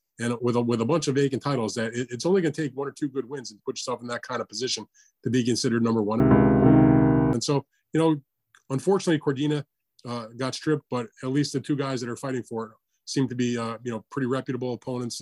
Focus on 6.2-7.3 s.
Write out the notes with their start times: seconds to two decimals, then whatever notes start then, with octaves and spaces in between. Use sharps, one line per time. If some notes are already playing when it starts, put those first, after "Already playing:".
Already playing: C#2 C3 D#3
6.31 C#2
6.62 C3 D#3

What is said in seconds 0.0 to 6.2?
and with a, with a bunch of vacant titles that it, it's only going to take one or two good wins and put yourself in that kind of position to be considered number one.